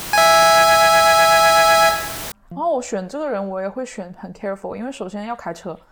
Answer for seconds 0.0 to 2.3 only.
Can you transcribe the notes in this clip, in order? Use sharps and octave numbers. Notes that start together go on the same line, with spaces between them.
E5 G#5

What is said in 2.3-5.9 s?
然后我选这个人，我也会选很 careful，因为首先要开车，